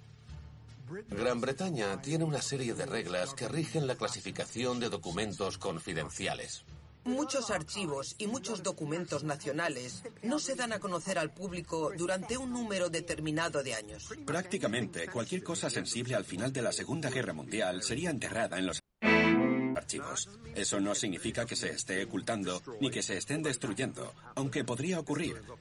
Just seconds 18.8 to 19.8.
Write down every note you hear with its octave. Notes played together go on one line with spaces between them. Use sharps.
E2 A3 B3 E4
C3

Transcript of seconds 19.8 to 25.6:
archivos. Eso no significa que se esté ocultando ni que se estén destruyendo, aunque podría ocurrir.